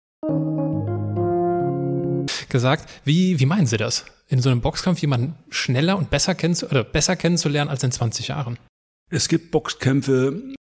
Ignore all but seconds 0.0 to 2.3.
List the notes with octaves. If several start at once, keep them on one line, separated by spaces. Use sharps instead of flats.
D#4
D#3 C#4
C#4
G#2
F4
F3 F4
C#3
C#3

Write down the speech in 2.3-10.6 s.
gesagt. Wie, wie meinen Sie das? In so einem Boxkampf jemanden schneller und besser, kennenzu oder besser kennenzulernen als in 20 Jahren? Es gibt Boxkämpfe,